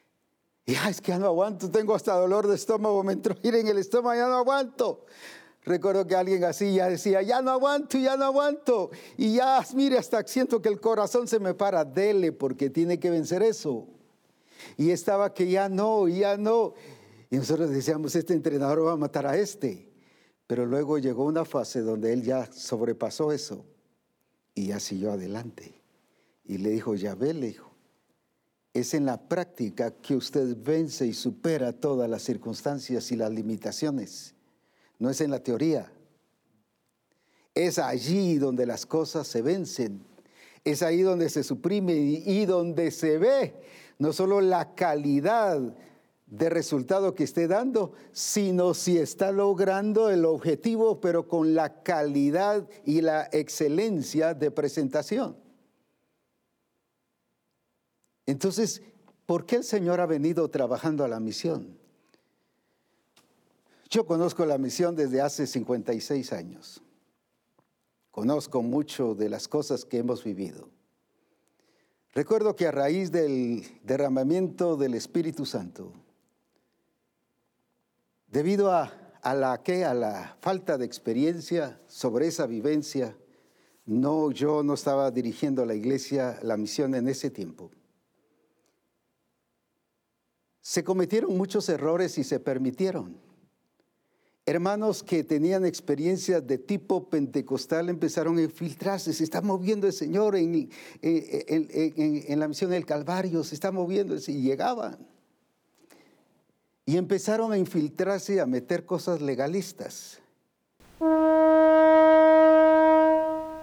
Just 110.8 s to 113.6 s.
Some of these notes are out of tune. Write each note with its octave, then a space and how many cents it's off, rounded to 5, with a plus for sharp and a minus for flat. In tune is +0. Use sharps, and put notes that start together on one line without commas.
D#4 +30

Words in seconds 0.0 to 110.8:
Ya es que ya no aguanto, tengo hasta dolor de estómago, me entró ir en el estómago, ya no aguanto. Recuerdo que alguien así ya decía, ya no aguanto, ya no aguanto. Y ya, mire, hasta siento que el corazón se me para, dele, porque tiene que vencer eso. Y estaba que ya no, ya no. Y nosotros decíamos, este entrenador va a matar a este. Pero luego llegó una fase donde él ya sobrepasó eso y ya siguió adelante. Y le dijo, ya ve, le dijo, es en la práctica que usted vence y supera todas las circunstancias y las limitaciones no es en la teoría. Es allí donde las cosas se vencen. Es ahí donde se suprime y, donde se ve no solo la calidad de resultado que esté dando, sino si está logrando el objetivo, pero con la calidad y la excelencia de presentación. Entonces, ¿por qué el Señor ha venido trabajando a la misión? Yo conozco la misión desde hace 56 años. Conozco mucho de las cosas que hemos vivido. Recuerdo que a raíz del derramamiento del Espíritu Santo, debido a, la, a la falta de experiencia sobre esa vivencia, no, yo no estaba dirigiendo la iglesia, la misión en ese tiempo. Se cometieron muchos errores y se permitieron. Hermanos que tenían experiencias de tipo pentecostal empezaron a infiltrarse, se está moviendo el Señor en, la misión del Calvario, se está moviendo y llegaban. Y empezaron a infiltrarse y a meter cosas legalistas.